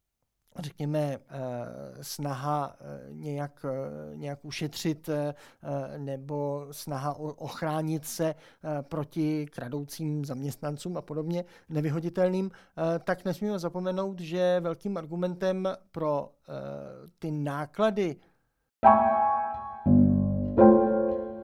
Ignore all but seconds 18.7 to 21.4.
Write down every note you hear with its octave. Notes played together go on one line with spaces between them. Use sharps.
E5 G5 G#5 C#6
G1
A3 F4 C5 C#5 G5